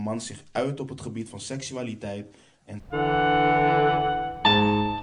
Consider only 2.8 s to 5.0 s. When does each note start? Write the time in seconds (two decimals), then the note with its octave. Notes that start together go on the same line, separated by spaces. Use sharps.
2.93 D3 E3 F#5
4.45 G#2 A5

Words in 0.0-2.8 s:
man zich uit op het gebied van seksualiteit en